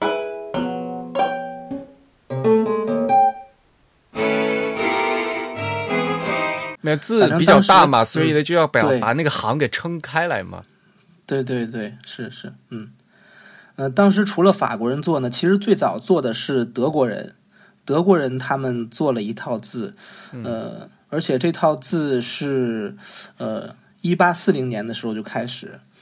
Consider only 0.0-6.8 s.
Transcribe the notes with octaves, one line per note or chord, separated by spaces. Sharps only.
E4 G#4 B4 G#5
F3 F#3 B3 F4
C#5 G5
C#4
C3
A3
G#3
D#2
G5
D#3 A3 C#4 E4 A4 B4
B3 E4 F4 G4 A4 A#4
G#2 D3 A#4 E5
E3 G#3 B3 C4 G#4
D#3 D#4 E4 G4 C5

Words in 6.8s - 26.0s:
那字比较大嘛，所以呢就要把把那个行给撑开来嘛。对对对，是是，嗯，呃，当时除了法国人做呢，其实最早做的是德国人。德国人他们做了一套字，呃，而且这套字是呃一八四零年的时候就开始，